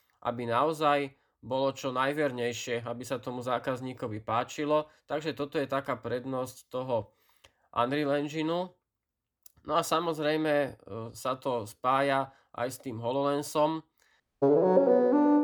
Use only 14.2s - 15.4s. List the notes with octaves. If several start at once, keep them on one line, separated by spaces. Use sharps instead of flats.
C#3
D3
E3
F#3
C#4
B3
D4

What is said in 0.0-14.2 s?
aby naozaj bolo čo najvernejšie, aby sa tomu zákazníkovi páčilo. Takže toto je taká prednosť toho Unreal Engineu. No a samozrejme e, sa to spája aj s tým HoloLensom,